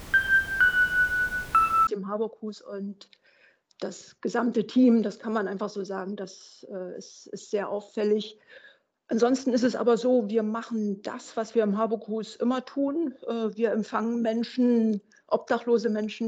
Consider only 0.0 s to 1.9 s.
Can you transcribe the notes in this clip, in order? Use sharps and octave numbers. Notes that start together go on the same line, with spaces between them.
G6
F#6
E6